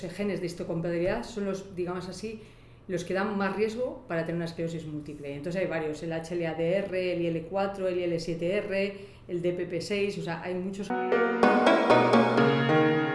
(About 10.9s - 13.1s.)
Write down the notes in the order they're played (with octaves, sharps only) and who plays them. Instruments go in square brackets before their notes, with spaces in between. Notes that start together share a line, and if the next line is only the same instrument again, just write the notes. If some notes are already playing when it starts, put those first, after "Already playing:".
Already playing: [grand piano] F#3 B3
A#3
[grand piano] G#3 [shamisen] B3 D#4
[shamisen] C#4 E4
[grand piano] B2 [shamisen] B3 D#4
[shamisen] A#3 C#4
[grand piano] C#3 [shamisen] A#3
[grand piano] D#3